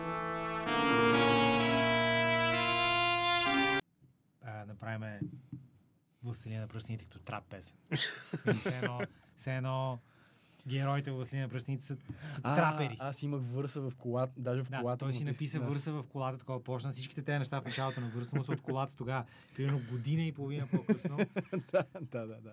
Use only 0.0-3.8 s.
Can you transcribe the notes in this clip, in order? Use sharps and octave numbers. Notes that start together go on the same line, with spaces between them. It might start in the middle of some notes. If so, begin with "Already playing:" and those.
Already playing: E3 A3
D3 A#3
C#3
A#2
C#3
A#2 C#4
E4
F4
C#3 G4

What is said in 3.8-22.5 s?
а, направиме Властелина на пръстените като трап песен. все, едно, все едно героите в Властелина на пръстените са, са трапери. аз имах върса в колата, даже в Да, колата. той си напис- написа да. върса в колата, такова почна. Всичките тези неща в началото на върса му са от колата тогава. Примерно година и половина по-късно. да, да, да, да.